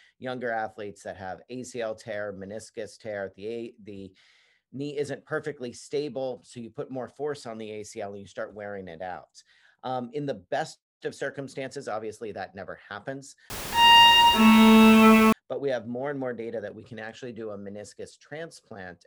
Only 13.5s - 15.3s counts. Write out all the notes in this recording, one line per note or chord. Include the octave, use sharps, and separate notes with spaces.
A#5
A3